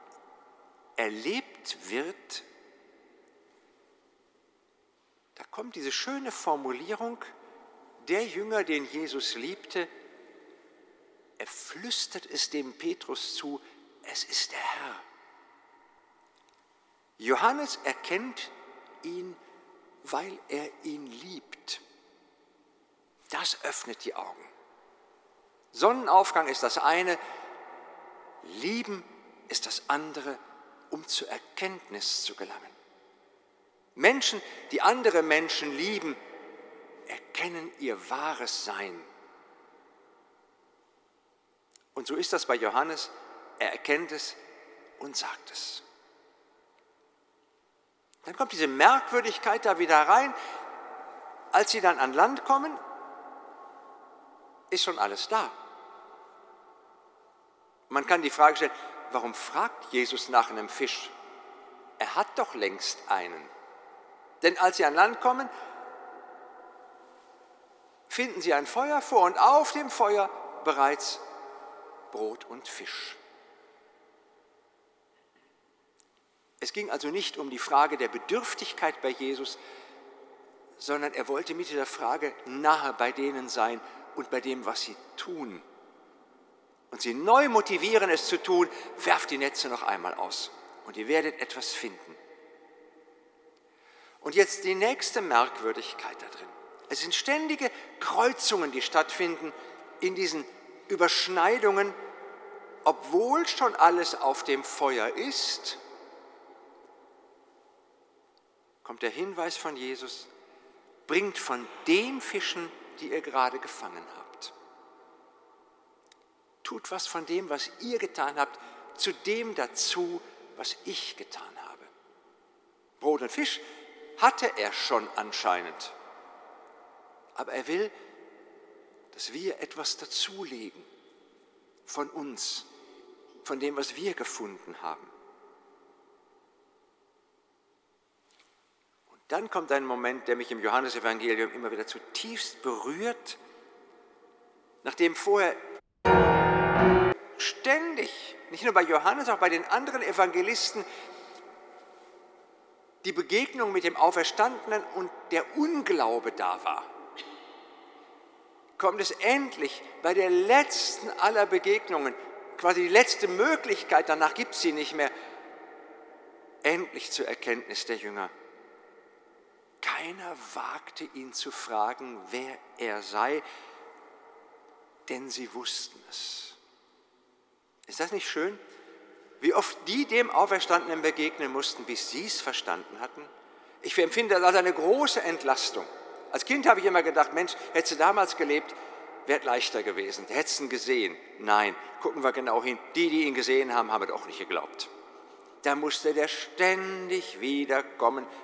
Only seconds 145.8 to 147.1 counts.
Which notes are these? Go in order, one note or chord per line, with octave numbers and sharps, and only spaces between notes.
F#1 E2 B2 F#3 A#4
B1 A#2 F#3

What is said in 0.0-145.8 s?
erlebt wird, da kommt diese schöne Formulierung, der Jünger, den Jesus liebte, er flüstert es dem Petrus zu, es ist der Herr. Johannes erkennt ihn, weil er ihn liebt. Das öffnet die Augen. Sonnenaufgang ist das eine, Lieben ist das andere, um zur Erkenntnis zu gelangen. Menschen, die andere Menschen lieben, erkennen ihr wahres Sein. Und so ist das bei Johannes. Er erkennt es und sagt es. Dann kommt diese Merkwürdigkeit da wieder rein. Als sie dann an Land kommen, ist schon alles da. Man kann die Frage stellen, warum fragt Jesus nach einem Fisch? Er hat doch längst einen. Denn als sie an Land kommen, finden sie ein Feuer vor und auf dem Feuer bereits Brot und Fisch. Es ging also nicht um die Frage der Bedürftigkeit bei Jesus, sondern er wollte mit dieser Frage nahe bei denen sein und bei dem, was sie tun. Und sie neu motivieren, es zu tun, werft die Netze noch einmal aus und ihr werdet etwas finden. Und jetzt die nächste Merkwürdigkeit da drin. Es sind ständige Kreuzungen, die stattfinden in diesen Überschneidungen, obwohl schon alles auf dem Feuer ist, kommt der Hinweis von Jesus, bringt von den Fischen, die ihr gerade gefangen habt. Tut was von dem, was ihr getan habt, zu dem dazu, was ich getan habe. Brot und Fisch hatte er schon anscheinend, aber er will, dass wir etwas dazulegen von uns, von dem, was wir gefunden haben. Dann kommt ein Moment, der mich im Johannesevangelium immer wieder zutiefst berührt, nachdem vorher